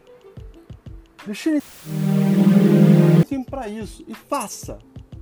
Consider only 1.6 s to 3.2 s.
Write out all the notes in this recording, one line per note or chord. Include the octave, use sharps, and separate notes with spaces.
D#3 G3
F3 G#3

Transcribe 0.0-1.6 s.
Destine